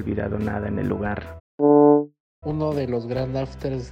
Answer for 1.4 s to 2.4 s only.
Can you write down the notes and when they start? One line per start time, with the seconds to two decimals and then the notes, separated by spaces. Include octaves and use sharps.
1.60 D3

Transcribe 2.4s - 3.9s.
Uno de los grand afters